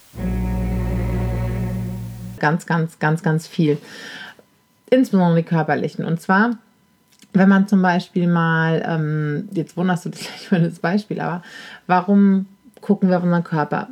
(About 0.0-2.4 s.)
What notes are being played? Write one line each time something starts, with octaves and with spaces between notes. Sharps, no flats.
A#1 F#3